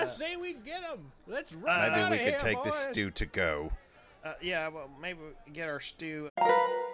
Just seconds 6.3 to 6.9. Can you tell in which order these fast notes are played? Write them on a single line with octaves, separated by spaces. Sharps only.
F5 A#5 A#4 B4